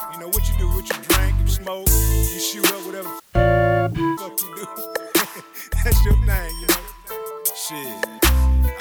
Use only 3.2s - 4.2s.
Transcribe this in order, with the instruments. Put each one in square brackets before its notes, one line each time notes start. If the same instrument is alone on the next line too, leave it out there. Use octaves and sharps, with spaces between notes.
[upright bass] A1 C4 [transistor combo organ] F4 C#5 F5 [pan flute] D5
[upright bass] D3 [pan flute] E4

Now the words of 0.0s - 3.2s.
You know what you do, what you drink, you smoke, you shoot up, whatever the